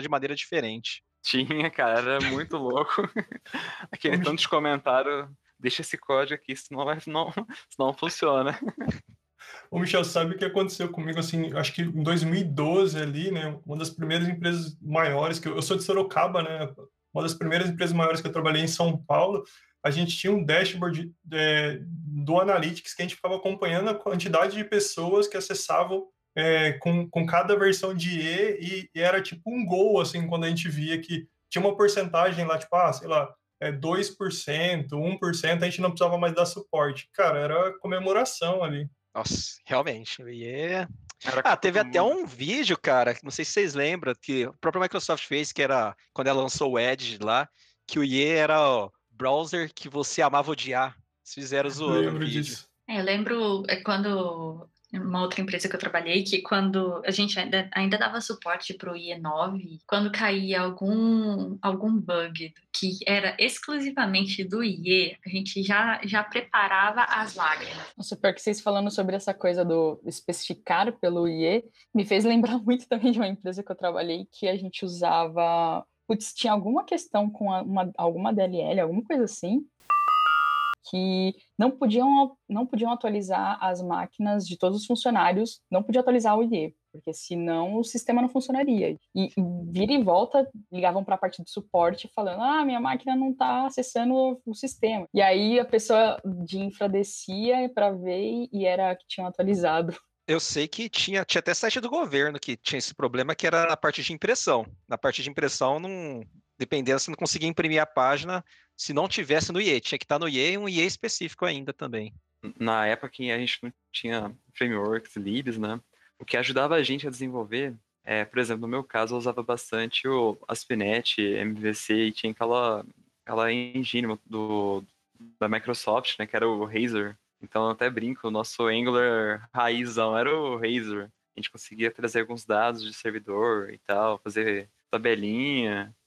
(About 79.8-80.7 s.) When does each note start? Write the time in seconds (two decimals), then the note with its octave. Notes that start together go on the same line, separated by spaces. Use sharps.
79.90 D6
80.08 D#6
80.26 F6